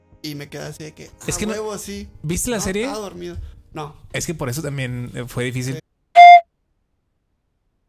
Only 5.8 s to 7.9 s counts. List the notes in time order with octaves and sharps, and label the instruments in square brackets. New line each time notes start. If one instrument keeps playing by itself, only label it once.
[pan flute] F5